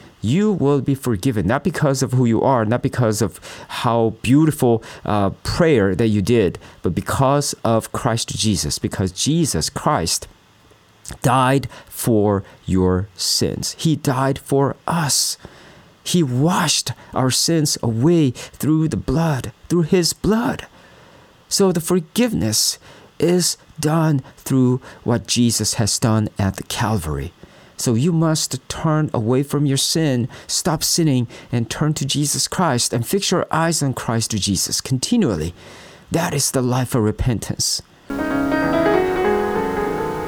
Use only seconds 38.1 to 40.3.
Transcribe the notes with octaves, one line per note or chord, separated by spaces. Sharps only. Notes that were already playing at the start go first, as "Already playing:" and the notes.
Already playing: E2 G#3 C#4 E4
D#4
C#3 C#4
D#4
E2
E4
G#4
F#2 F#4
F#4
G#3 G#4
F#2 A4
G#4
D#3
A4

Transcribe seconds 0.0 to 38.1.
you will be forgiven, not because of who you are, not because of how beautiful uh, prayer that you did, but because of Christ Jesus, because Jesus Christ died for your sins. He died for us. He washed our sins away through the blood, through His blood. So the forgiveness is done through what Jesus has done at the Calvary. So you must turn away from your sin, stop sinning, and turn to Jesus Christ and fix your eyes on Christ to Jesus continually. That is the life of repentance.